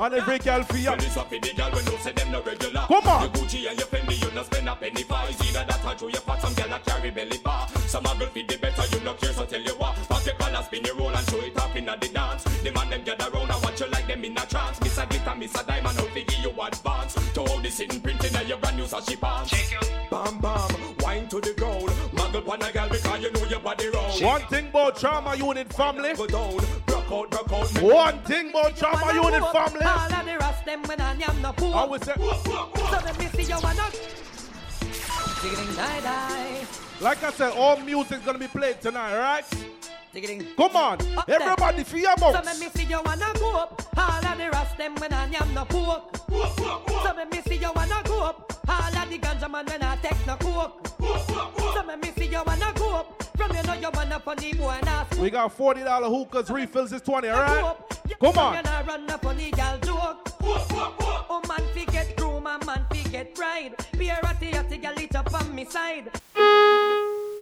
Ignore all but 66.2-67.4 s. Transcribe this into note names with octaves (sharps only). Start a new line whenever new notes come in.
G#4